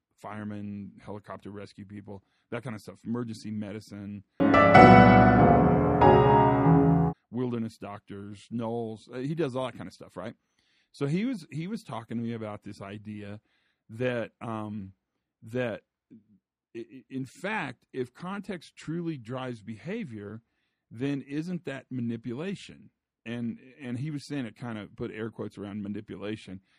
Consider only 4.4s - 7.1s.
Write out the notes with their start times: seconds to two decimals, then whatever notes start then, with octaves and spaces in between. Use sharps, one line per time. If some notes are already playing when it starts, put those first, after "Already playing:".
Already playing: G#2 F3 A3 C#4
4.54 D5 E5
4.74 C2 A#2 F#3 B3 D4 E5 F#5
5.38 E1 D2 D3 F3 A#3
6.01 C#2 B2 G#3 C#4 G#5 A#5
6.64 E2 C#3 E3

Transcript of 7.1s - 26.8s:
wilderness doctors, NOLS. Uh, he does all that kind of stuff, right? So he was he was talking to me about this idea that um, that in fact, if context truly drives behavior, then isn't that manipulation? And and he was saying it kind of put air quotes around manipulation